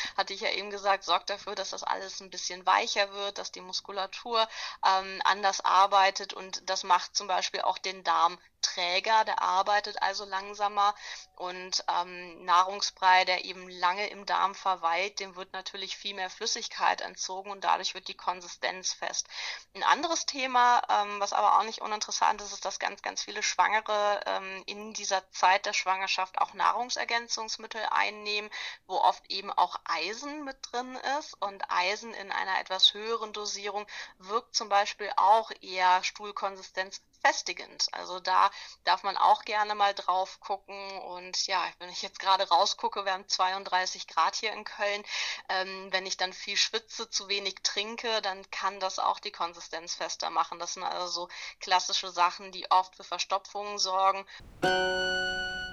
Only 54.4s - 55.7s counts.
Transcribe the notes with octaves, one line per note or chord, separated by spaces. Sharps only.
F#3 G5 C6 F#6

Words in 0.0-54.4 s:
hatte ich ja eben gesagt, sorgt dafür, dass das alles ein bisschen weicher wird, dass die Muskulatur ähm, anders arbeitet und das macht zum Beispiel auch den Darm träger, der arbeitet also langsamer und ähm, Nahrungsbrei, der eben lange im Darm verweilt, dem wird natürlich viel mehr Flüssigkeit entzogen und dadurch wird die Konsistenz fest. Ein anderes Thema, ähm, was aber auch nicht uninteressant ist, ist, dass ganz, ganz viele Schwangere ähm, in dieser Zeit der Schwangerschaft auch Nahrungsergänzungsmittel einnehmen, wo oft eben auch Eisen mit drin ist und Eisen in einer etwas höheren Dosierung wirkt zum Beispiel auch eher Stuhlkonsistenz festigend. Also da darf man auch gerne mal drauf gucken. Und ja, wenn ich jetzt gerade rausgucke, wir haben 32 Grad hier in Köln. Ähm, wenn ich dann viel schwitze, zu wenig trinke, dann kann das auch die Konsistenz fester machen. Das sind also so klassische Sachen, die oft für Verstopfungen sorgen.